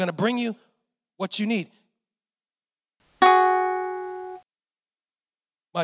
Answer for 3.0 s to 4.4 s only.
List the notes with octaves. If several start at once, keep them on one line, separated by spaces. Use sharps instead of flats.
F#4 G#4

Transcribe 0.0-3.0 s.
gonna bring you what you need.